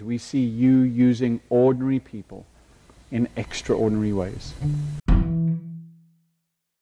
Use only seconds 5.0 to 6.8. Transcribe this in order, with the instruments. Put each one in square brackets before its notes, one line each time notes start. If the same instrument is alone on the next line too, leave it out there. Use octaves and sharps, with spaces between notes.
[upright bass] E3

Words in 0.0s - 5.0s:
We see you using ordinary people in extraordinary ways.